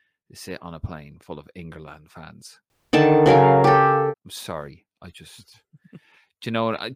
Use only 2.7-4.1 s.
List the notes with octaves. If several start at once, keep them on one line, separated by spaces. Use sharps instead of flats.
D3 D#3 A5
C#3 F#3 A#4 F5
G4 A4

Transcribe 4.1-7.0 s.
I'm sorry. I just. do you know what?